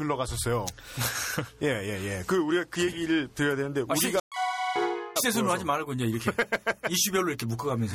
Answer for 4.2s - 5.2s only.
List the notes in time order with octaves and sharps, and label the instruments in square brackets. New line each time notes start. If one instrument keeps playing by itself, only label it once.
[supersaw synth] F#5 B5 C#6
[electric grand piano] F4 G#4 A#4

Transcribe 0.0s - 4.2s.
흘러갔었어요. 예, 예, 예. 그, 우리가 그 얘기를 드려야 되는데, 아, 우리가.